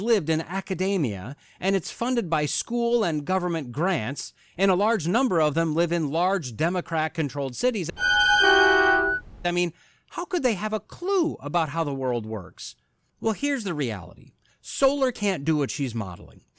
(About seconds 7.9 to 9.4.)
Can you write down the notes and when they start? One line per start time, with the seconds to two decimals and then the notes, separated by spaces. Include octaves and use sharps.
8.00 G#5 F#6 G6
8.41 E4 F#4 G4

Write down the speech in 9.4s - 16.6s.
I mean, how could they have a clue about how the world works? Well, here's the reality. Solar can't do what she's modeling.